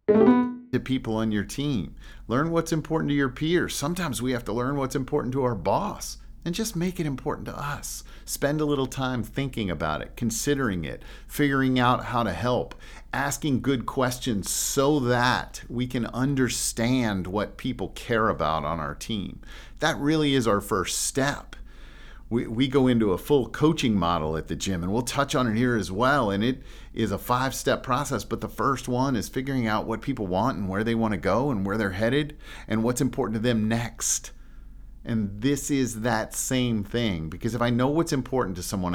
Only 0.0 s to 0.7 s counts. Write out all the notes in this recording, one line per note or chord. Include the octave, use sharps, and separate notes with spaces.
G#3
A3
G4
B3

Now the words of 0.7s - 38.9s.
to people on your team. Learn what's important to your peers. Sometimes we have to learn what's important to our boss and just make it important to us. Spend a little time thinking about it, considering it, figuring out how to help, asking good questions so that we can understand what people care about on our team. That really is our first step. We, we go into a full coaching model at the gym, and we'll touch on it here as well. And it is a five step process, but the first one is figuring out what people want and where they want to go and where they're headed and what's important to them next. And this is that same thing because if I know what's important to someone,